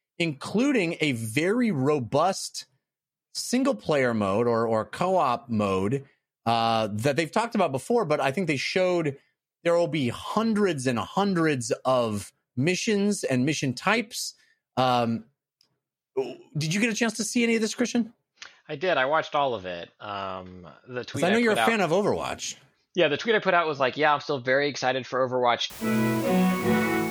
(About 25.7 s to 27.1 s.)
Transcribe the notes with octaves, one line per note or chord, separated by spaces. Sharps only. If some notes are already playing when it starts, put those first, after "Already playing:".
B2 A3 E4 B4
F#3 B3 F#4 C#5
A2 E3 A3 F#4 B4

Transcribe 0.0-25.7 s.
including a very robust single player mode or or co-op mode uh, that they've talked about before, but I think they showed there will be hundreds and hundreds of missions and mission types. Um, did you get a chance to see any of this, Christian? I did. I watched all of it. Um, the tweet. I know I you're a out, fan of Overwatch. Yeah, the tweet I put out was like, "Yeah, I'm still very excited for Overwatch